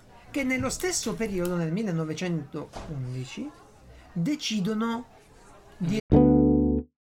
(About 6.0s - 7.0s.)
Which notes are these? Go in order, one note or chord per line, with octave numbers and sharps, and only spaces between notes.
D2 D3 G3 B3